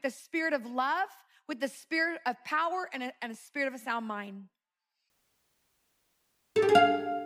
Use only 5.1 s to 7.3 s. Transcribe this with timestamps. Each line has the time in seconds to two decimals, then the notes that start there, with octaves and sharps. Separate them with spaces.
6.56 A4
6.62 G4
6.69 G#4
6.75 F5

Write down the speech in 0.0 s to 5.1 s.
the spirit of love, with the spirit of power and a, and a spirit of a sound mind.